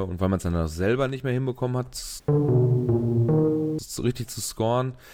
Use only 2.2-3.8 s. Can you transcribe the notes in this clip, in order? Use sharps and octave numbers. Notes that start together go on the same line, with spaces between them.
D3
B2
A#2
D#3